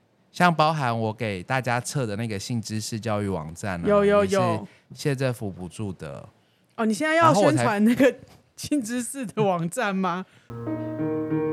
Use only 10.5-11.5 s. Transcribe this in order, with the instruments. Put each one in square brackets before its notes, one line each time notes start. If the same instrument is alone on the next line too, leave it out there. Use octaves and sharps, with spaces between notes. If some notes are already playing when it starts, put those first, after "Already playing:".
Already playing: [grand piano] A#2
D#4
D#3
D#3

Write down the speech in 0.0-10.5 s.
像包含我给大家测的那个性知识教育网站、啊，有有有，县政府补助的。哦，你现在要宣传那个性知识的网站吗？